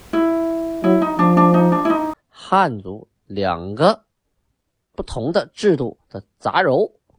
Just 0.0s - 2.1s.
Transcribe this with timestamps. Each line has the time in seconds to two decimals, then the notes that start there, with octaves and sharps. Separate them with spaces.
0.13 E4
0.84 F#3 E4
1.02 D#4
1.19 F3 D4
1.37 D4
1.54 D#4
1.72 D4
1.85 E4
1.90 D#4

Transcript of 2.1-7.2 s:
汉族。两个不同的制度的杂糅，